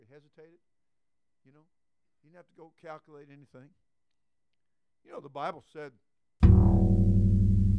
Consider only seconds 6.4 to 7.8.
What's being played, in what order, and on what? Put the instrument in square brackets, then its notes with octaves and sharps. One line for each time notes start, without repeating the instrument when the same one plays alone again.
[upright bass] D1 G2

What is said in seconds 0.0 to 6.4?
he hesitated. You know, he didn't have to go calculate anything. You know, the Bible said